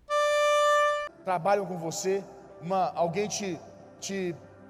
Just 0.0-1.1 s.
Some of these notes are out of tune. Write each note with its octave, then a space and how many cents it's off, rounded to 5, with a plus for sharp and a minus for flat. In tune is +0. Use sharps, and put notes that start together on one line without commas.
D5 +10